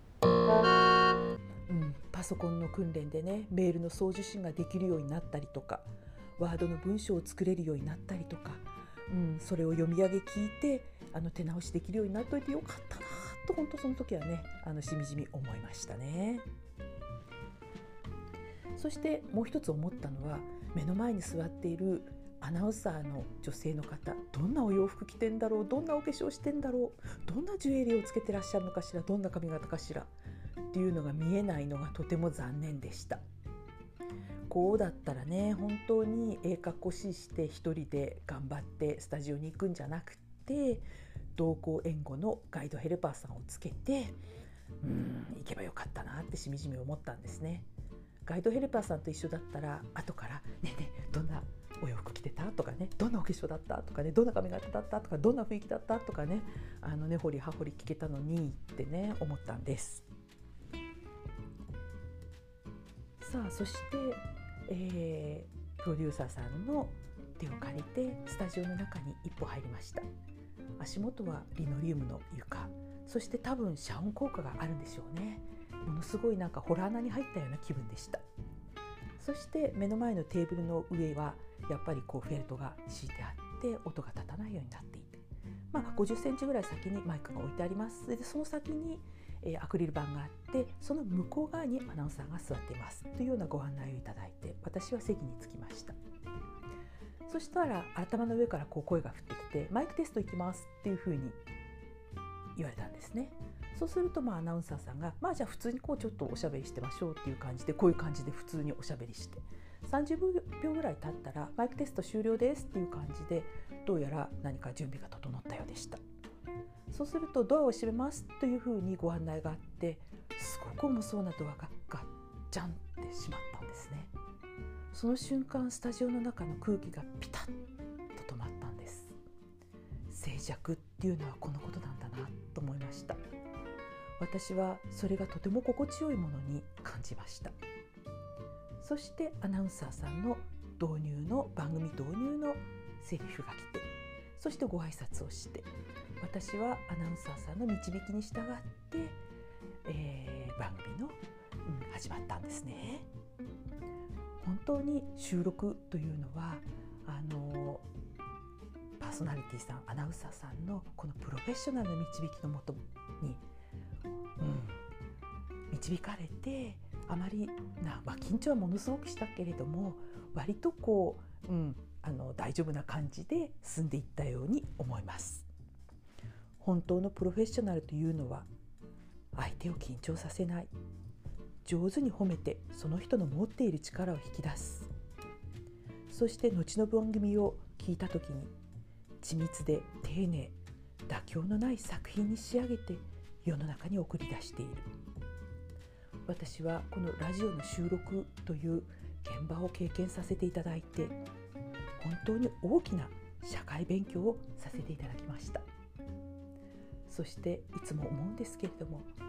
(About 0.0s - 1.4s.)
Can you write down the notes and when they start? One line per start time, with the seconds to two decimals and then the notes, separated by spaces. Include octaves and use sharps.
0.23 A#1
0.47 A3
0.63 F#4 F6 G6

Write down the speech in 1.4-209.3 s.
うん、パソコンの訓練でねメールの送受信ができるようになったりとかワードの文章を作れるようになったりとか、うん、それを読み上げ聞いてあの手直しできるようになっといてよかったなと本当その時はねあのしみじみ思いましたね。そしてもう一つ思ったのは目の前に座っているアナウンサーの女性の方どんなお洋服着てんだろうどんなお化粧してんだろうどんなジュエリーをつけてらっしゃるのかしらどんな髪型かしらっていうのが見えないのがとても残念でした。こうだったらね本当にええかっこしいして一人で頑張ってスタジオに行くんじゃなくて同行援護のガイドヘルパーさんをつけてうん行けばよかったなってしみじみ思ったんですね。ガイドヘルパーさんと一緒だったら後から「ねえねえどんなお洋服着てた?」とかね「どんなお化粧だった?」とかね「どんな髪型だった?」とか「どんな雰囲気だった?」とかねあの根掘り葉掘り聞けたのにってね思ったんです。さあそして、えー、プロデューサーさんの手を借りてスタジオの中に一歩入りました。足元はリノリウムの床。そして多分遮音効果があるんでしょうね。ものすごいなんかホラー穴に入ったような気分でした。そして目の前のテーブルの上はやっぱりこうフェルトが敷いてあって音が立たないようになっていて まあ50センチぐらい先にマイクが置いてあります。でその先にえー、アクリル板があってその向こう側にアナウンサーが座っています。というようなご案内をいただいて私は席に着きました。そしたら頭の上からこう声が降ってきて「マイクテスト行きます」っていうふうに言われたんですね。そうするとまあアナウンサーさんが「まあじゃあ普通にこうちょっとおしゃべりしてましょう」っていう感じでこういう感じで普通におしゃべりして 30秒ぐらい経ったら「マイクテスト終了です」っていう感じで どうやら何か準備が整ったようでした。そうするとドアを閉めますというふうにご案内があってすごく重そうなドアがガッチャンって閉まったんですね。その瞬間スタジオの中の空気がピタッと止まったんです。静寂っていうのはこのことなんだなと思いました。私はそれがとても心地よいものに感じましたそしてアナウンサーさんの導入の番組導入のセリフが来てそしてご挨拶をして私はアナウンサーさんの導きに従って、えー、番組の、うん、始まったんですね。本当に収録というのはあのパーソナリティさんアナウンサーさんのこのプロフェッショナルな導きのもとに、導かれてあまりな、まあ、緊張はものすごくしたけれども割とこう、うん、あの大丈夫な感じで進んでいったように思います。本当のプロフェッショナルというのは相手を緊張させない。上手に褒めてその人の持っている力を引き出す。そして後の番組を聞いた時に緻密で丁寧妥協のない作品に仕上げて世の中に送り出している。私はこのラジオの収録という現場を経験させていただいて本当に大きな社会勉強をさせていただきました。そしていつも思うんですけれども